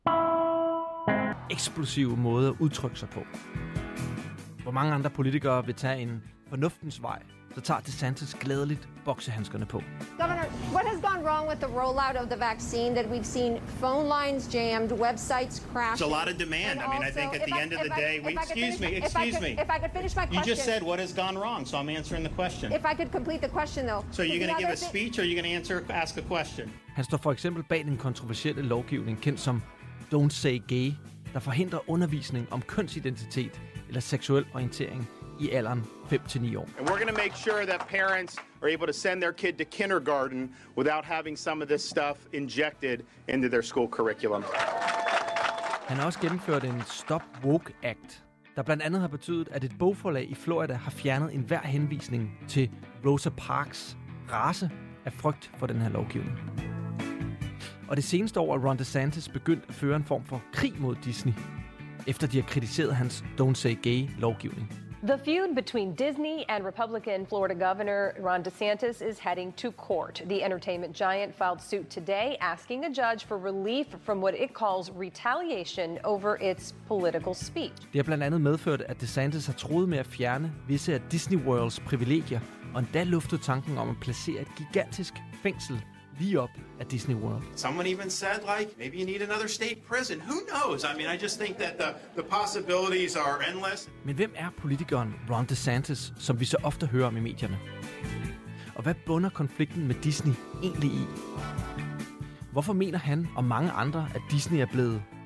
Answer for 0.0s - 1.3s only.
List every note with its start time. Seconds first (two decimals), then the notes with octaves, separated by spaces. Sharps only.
0.06 E4
1.08 G#3 C4